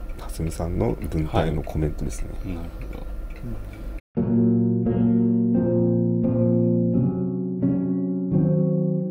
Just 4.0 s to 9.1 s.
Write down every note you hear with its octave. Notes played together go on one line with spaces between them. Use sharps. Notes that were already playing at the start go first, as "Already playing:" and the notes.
A#2 F#3 A#3
A#2 F#3 A#3
A#2 F3 C4
A#2 F3 C4
C3 F#3 C#4
C3 F#3 C#4
D#3 F#3 C4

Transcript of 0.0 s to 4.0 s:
蓮見さんの文体のコメントですね、なるほど。